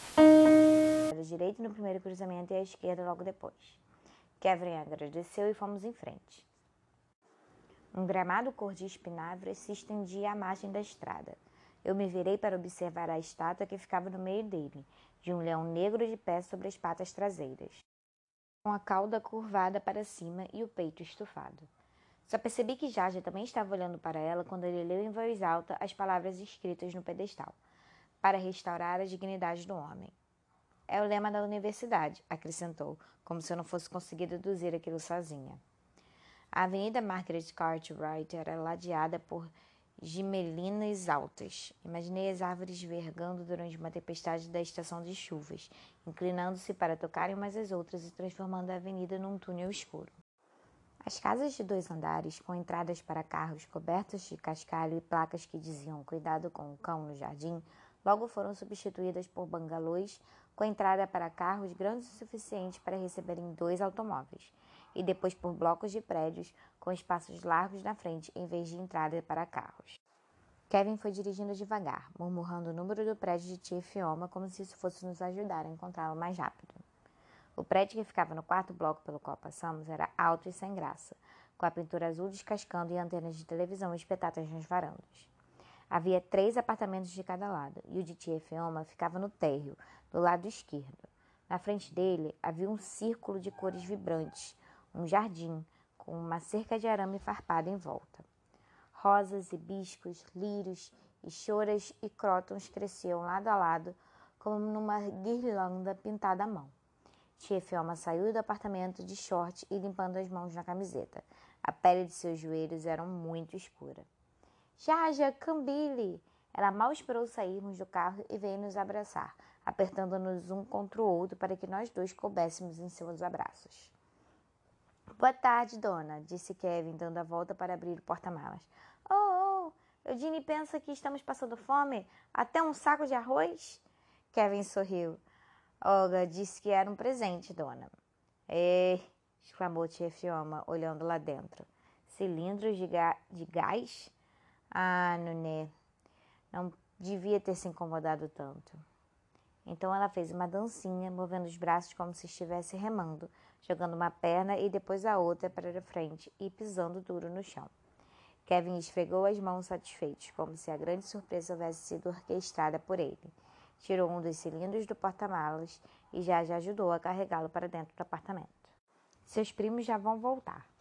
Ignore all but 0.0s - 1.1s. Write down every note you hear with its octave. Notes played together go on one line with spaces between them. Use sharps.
D#4
D#4